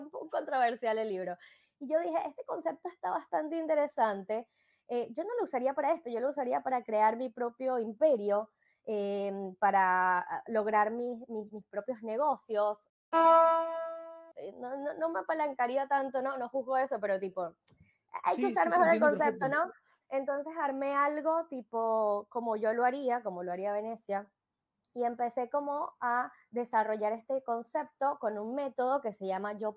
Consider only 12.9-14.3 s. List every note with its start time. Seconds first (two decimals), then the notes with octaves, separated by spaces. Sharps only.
13.13 E4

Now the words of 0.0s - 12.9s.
un poco controversial el libro. Y yo dije, este concepto está bastante interesante. Eh, yo no lo usaría para esto, yo lo usaría para crear mi propio imperio, Em, para lograr mis, mis, propios negocios.